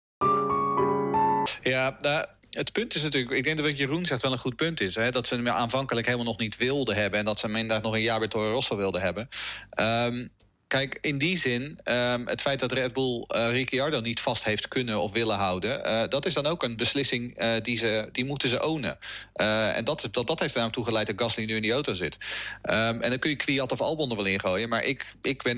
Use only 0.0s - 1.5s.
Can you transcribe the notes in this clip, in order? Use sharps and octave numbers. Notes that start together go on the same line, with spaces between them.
C#3 G3 D6
C#6
C#3 G3 B5
A5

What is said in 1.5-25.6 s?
Ja, nou, het punt is natuurlijk, ik denk dat wat Jeroen zegt wel een goed punt is. Hè, dat ze hem aanvankelijk helemaal nog niet wilden hebben. En dat ze hem inderdaad nog een jaar bij Toro Rosso wilden hebben. Um, Kijk, in die zin, um, het feit dat Red Bull uh, Ricciardo niet vast heeft kunnen of willen houden, uh, dat is dan ook een beslissing uh, die, ze, die moeten ze ownen. en dat, dat, dat heeft er toe geleid dat Gasly nu in die auto zit. Um, en dan kun je Kwiat of Albon er wel ingooien, maar ik, ik ben